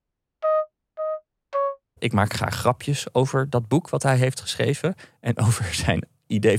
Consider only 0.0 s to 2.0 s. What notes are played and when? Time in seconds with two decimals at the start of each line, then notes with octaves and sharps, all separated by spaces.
0.44 D#5
0.98 D#5
1.54 C#5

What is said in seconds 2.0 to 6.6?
Ik maak graag grapjes over dat boek wat hij heeft geschreven en over zijn idee